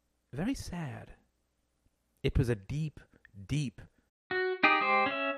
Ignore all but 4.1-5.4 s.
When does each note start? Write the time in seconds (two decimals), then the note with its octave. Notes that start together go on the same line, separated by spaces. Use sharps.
4.31 F#4
4.63 D#4 G4 G#4
4.81 G#3 G4 C5
5.06 C#4 E5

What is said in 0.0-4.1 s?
very sad. It was a deep, deep